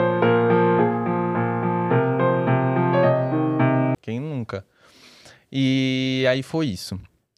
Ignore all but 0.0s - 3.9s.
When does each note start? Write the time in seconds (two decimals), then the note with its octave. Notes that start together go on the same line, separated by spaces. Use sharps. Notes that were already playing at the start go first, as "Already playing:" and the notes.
Already playing: A#2 F3 C5 C#5
0.22 A#2 A#4
0.50 F3
0.78 A#2 G#4
1.06 F3
1.35 A#2
1.63 F3
1.90 C3 A#4
2.19 F3 C5
2.47 C3
2.76 F3
2.93 C#5
3.03 C3 D#5
3.31 D#3
3.59 C3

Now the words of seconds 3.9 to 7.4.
Quem nunca? E aí foi isso.